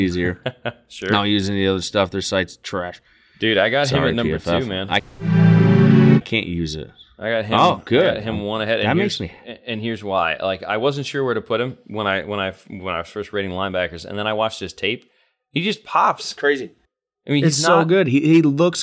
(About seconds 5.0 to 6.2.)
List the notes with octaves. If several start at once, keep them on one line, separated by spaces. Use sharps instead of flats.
A2 E3 G3 G4
C#3 F#3 A3
C#3 E3 A3 F#4